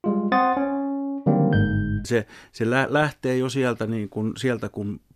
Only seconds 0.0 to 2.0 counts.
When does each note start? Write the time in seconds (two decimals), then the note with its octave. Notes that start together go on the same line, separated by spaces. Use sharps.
0.04 G3 G#3 F4
0.32 C4 C5 F#5 C6 D#6 A6
0.57 C#4
1.26 D3 D#3 F#3 G3 A#3 C4
1.53 G1 G#2 G#3 G6